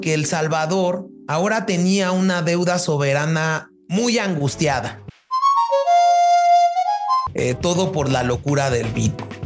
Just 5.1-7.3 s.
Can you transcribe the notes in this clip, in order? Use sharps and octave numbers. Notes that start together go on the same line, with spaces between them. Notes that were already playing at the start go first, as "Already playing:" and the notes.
C6
C#6
A#5
C#5
F5
F#5
G#5
C6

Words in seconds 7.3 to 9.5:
eh, todo por la locura del Bitcoin.